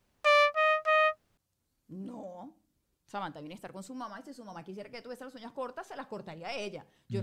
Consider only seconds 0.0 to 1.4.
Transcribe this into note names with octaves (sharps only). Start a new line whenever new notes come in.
D5
D#5
D#5